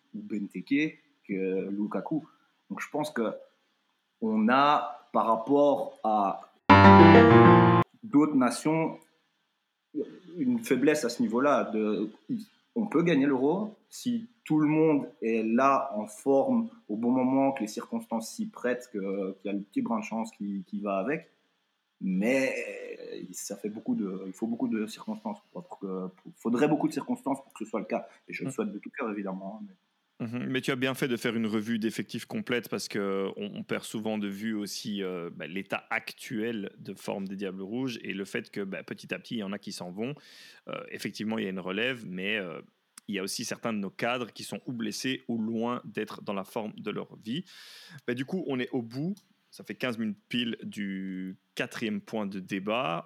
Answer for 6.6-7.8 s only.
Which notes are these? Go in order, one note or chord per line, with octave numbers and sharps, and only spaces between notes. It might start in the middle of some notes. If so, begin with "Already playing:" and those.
G2
G3
E3
A#3
A#2
F3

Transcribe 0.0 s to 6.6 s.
ou Benteke que Lukaku. Donc je pense que on a, par rapport à